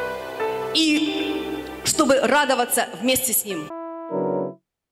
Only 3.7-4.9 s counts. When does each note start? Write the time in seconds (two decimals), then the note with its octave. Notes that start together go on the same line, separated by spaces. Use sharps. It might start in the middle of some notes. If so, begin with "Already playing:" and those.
Already playing: E4
4.10 C#3 F#3 B3 D4 A#4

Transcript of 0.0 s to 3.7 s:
И чтобы радоваться вместе с ним.